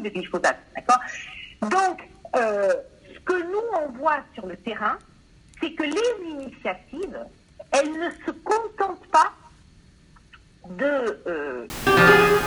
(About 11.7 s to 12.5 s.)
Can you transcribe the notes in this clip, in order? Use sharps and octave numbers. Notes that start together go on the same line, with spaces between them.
G4
F3
G#4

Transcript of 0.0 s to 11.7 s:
de glyphosate. D'accord? Donc, euh, ce que nous, on voit sur le terrain, c'est que les initiatives, elles ne se contentent pas euh,